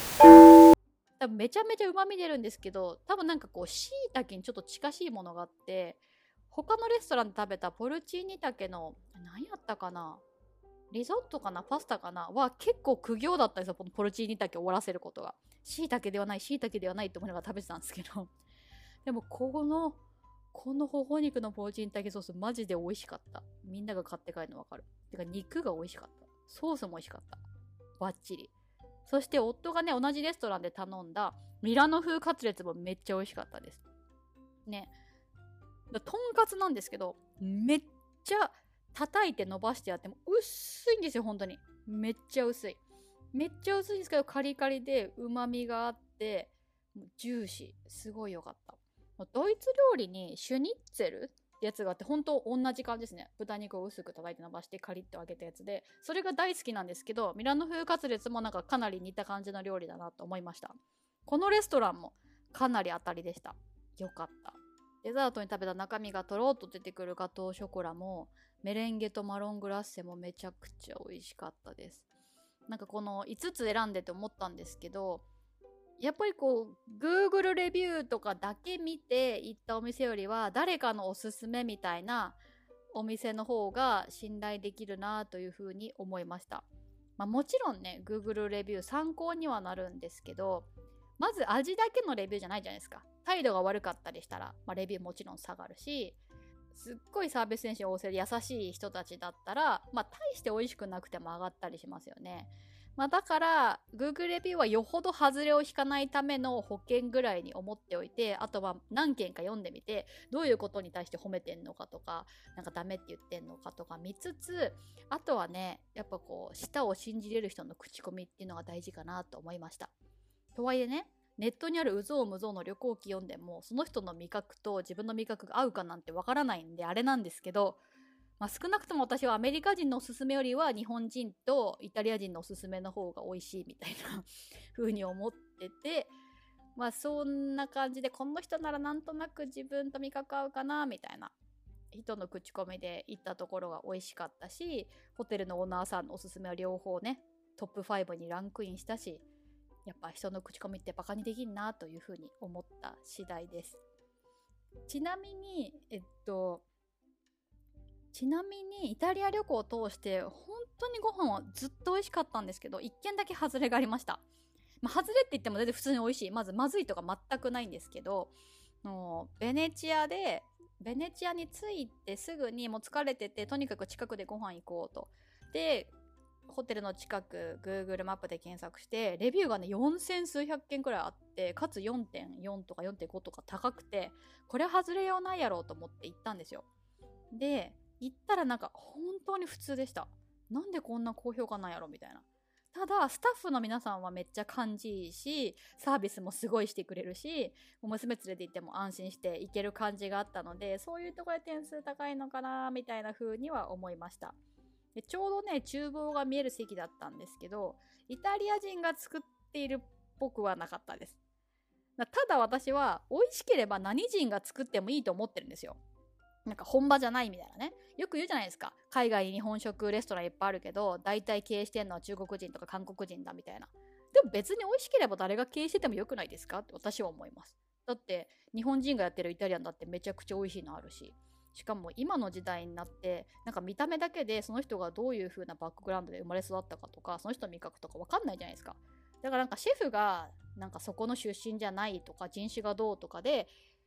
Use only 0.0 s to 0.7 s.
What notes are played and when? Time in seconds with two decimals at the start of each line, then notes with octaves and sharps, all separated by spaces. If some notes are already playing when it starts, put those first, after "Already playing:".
0.20 E4 B4 D5 A5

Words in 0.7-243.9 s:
多分めちゃめちゃ旨味出るんですけど、多分なんかこう、椎茸にちょっと近しいものがあって、他のレストランで食べたポルチーニ茸の、何やったかなリゾットかなパスタかなは結構苦行だったんですよ。このポルチーニ茸を終わらせることが。椎茸ではない、椎茸ではないって思いながら食べてたんですけど。でも、この、このほほ肉のポルチーニ茸ソースマジで美味しかった。みんなが買って帰るのわかる。てか、肉が美味しかった。ソースも美味しかった。バッチリ。そして夫がね、同じレストランで頼んだミラノ風カツレツもめっちゃ美味しかったです。ね。とんかつなんですけど、めっちゃ叩いて伸ばしてやっても薄いんですよ、本当に。めっちゃ薄い。めっちゃ薄いんですけど、カリカリで旨味があって、ジューシー。すごい良かった。ドイツ料理にシュニッツェルやつがあって、本当同じ感じですね。豚肉を薄く叩いて伸ばしてカリッと揚げたやつで、それが大好きなんですけど、ミラノ風カツレツもなんかかなり似た感じの料理だなと思いました。このレストランもかなり当たりでした。よかった。デザートに食べた中身がとろっと出てくるガトーショコラも、メレンゲとマロングラッセもめちゃくちゃ美味しかったです。なんかこの5つ選んでて思ったんですけど、やっぱりこう、Google レビューとかだけ見て行ったお店よりは、誰かのおすすめみたいな お店の方が信頼できるなというふうに思いました。まあ、もちろんね、Google レビュー参考にはなるんですけど、まず味だけのレビューじゃないじゃないですか。態度が悪かったりしたら、まあ、レビューもちろん下がるし、すっごいサービス精神旺盛で優しい人たちだったら、まあ、大して美味しくなくても上がったりしますよね。まあ、だから、Google レビューはよほど外れを引かないための保険ぐらいに思っておいて、あとは何件か読んでみて、どういうことに対して褒めてんのかとか、なんかダメって言ってんのかとか見つつ、あとはね、やっぱこう、舌を信じれる人の口コミっていうのが大事かなと思いました。とはいえね、ネットにあるうぞうむぞうの旅行記読んでも、その人の味覚と自分の味覚が合うかなんてわからないんで、あれなんですけど、まあ、少なくとも私はアメリカ人のおすすめよりは日本人とイタリア人のおすすめの方が美味しいみたいな風に思ってて、まあそんな感じでこの人ならなんとなく自分と味覚合うかなみたいな人の口コミで行ったところが美味しかったし、ホテルのオーナーさんのおすすめは両方ね、トップ5にランクインしたし、やっぱ人の口コミってバカにできんなというふうに思った次第です。ちなみに、えっと、ちなみにイタリア旅行を通して本当にご飯はずっと美味しかったんですけど、一件だけ外れがありました。まあ、外れって言っても全然普通に美味しい。まずまずいとか全くないんですけど、のベネチアで、ベネチアに着いてすぐにもう疲れてて、とにかく近くでご飯行こうと。で、ホテルの近く Google マップで検索して、レビューがね、4000数百件くらいあって、かつ4.4とか4.5とか高くて、これ外れようないやろうと思って行ったんですよ。で、行ったらなんか本当に普通でした。なんでこんな高評価なんやろみたいな。ただ、スタッフの皆さんはめっちゃ感じいいし、サービスもすごいしてくれるし、娘連れて行っても安心して行ける感じがあったので、そういうところで点数高いのかな、みたいな風には思いました。でちょうどね、厨房が見える席だったんですけど、イタリア人が作っているっぽくはなかったです。ただ私は、美味しければ何人が作ってもいいと思ってるんですよ。なんか本場じゃないみたいなね。よく言うじゃないですか。海外に日本食レストランいっぱいあるけど、大体経営してんのは中国人とか韓国人だみたいな。でも別に美味しければ誰が経営しててもよくないですか？って私は思います。だって日本人がやってるイタリアンだってめちゃくちゃ美味しいのあるし。しかも今の時代になってなんか見た目だけでその人がどういう風なバックグラウンドで生まれ育ったかとかその人の味覚とかわかんないじゃないですかだからなんかシェフがなんかそこの出身じゃないとか人種がどうとかで